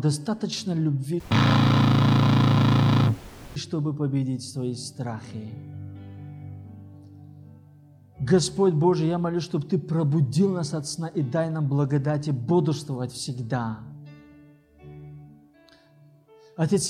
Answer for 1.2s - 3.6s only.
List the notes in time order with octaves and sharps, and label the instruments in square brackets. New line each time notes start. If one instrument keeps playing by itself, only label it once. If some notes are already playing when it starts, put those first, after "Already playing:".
[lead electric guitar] A2 C#3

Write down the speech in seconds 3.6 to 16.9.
чтобы победить свои страхи. Господь Божий, я молю, чтобы Ты пробудил нас от сна и дай нам благодати бодрствовать всегда. Отец,